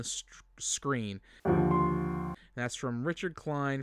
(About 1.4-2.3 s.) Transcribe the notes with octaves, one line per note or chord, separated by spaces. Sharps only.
D#2 D3 F3
C6